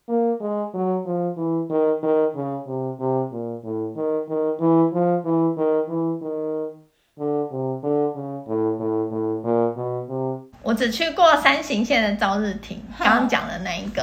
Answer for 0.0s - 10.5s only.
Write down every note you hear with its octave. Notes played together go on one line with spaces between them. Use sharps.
A#3
G#3
F#3
F3
E3
D#3
D#3
C#3
C3
C3
A#2
A2
D#3
D#3
E3
F3
E3
D#3
E3
D#3
D3
C3
D3
C#3
A2
A2
A2
A#2
B2
C3